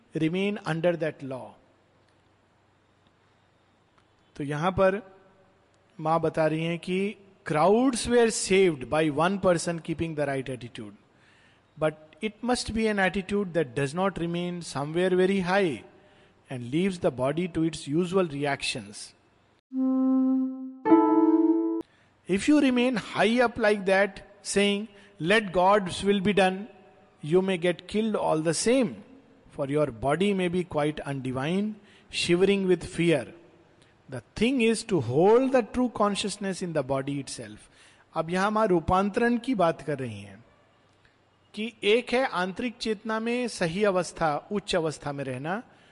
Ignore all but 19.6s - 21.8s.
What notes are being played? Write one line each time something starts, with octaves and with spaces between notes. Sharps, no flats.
C4
D#4 E4 A4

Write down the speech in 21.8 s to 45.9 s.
if you remain high up like that saying let God's will be done you may get killed all the same for your body may be quite undivine shivering with fear fear. Thing is to hold the true consciousness in the body itself अब यहाँ हम रूपांतरण की बात कर रही हैं कि एक है आंतरिक चेतना में सही अवस्था, उच्च अवस्था में रहना।